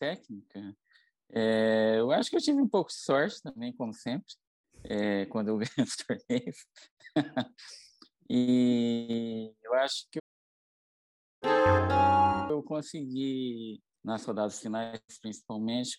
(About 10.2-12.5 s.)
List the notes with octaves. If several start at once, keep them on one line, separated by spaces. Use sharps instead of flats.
C4 D#4 G#4 A4 C5
F#2
G2 F#3 C#4 G#5 F6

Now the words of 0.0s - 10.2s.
técnica, é, eu acho que eu tive um pouco de sorte também, como sempre, é, quando eu ganhei os torneios. e eu acho que